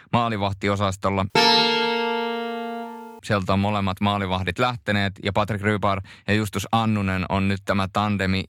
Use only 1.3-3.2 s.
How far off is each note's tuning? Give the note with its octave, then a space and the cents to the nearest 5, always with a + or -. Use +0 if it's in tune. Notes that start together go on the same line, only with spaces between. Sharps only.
A#3 +0 A4 +0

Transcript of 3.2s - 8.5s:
Sieltä on molemmat maalivahdit lähteneet ja Patrick Rybar ja Justus Annunen on nyt tämä tandemi